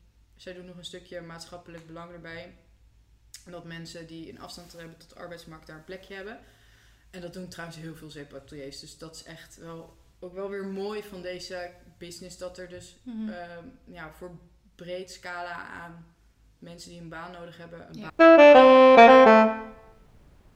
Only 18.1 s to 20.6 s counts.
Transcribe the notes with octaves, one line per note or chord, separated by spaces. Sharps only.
E4
D4
C4
A#3
C4
A3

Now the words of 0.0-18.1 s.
zij doen nog een stukje maatschappelijk belang erbij. Dat mensen die een afstand hebben tot de arbeidsmarkt daar een plekje hebben. En dat doen trouwens heel veel zeepateliers. Dus dat is echt wel, ook wel weer mooi van deze business. Dat er dus Mhm. ehm, ja, voor breed scala aan mensen die een baan nodig hebben, een Ja.